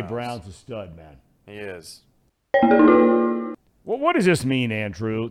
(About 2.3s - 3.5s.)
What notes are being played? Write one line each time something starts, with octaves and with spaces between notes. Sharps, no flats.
C#5
A#3
G#4
D#4
F4